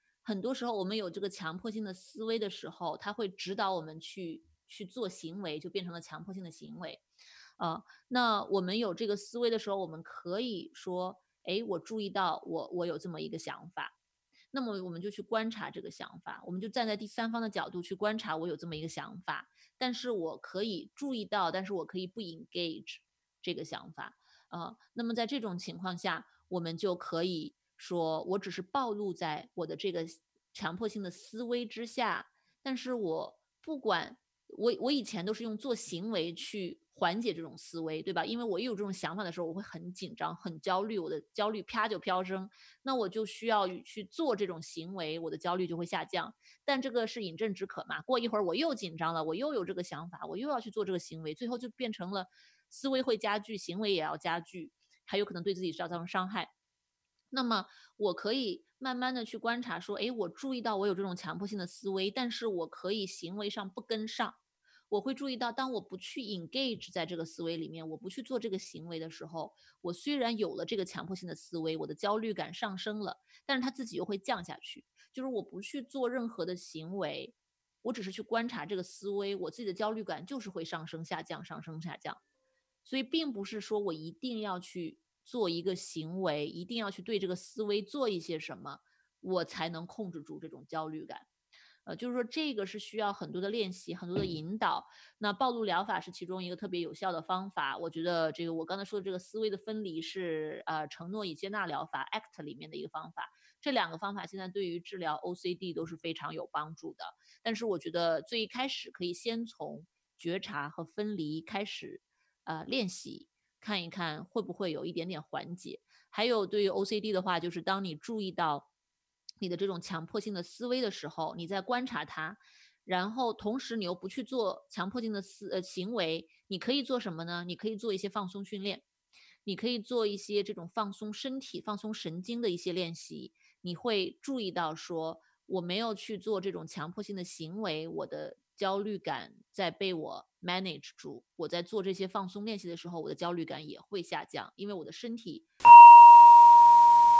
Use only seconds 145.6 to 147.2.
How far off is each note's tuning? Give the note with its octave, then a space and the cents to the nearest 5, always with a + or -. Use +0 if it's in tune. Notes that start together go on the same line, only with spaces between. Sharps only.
A#5 +25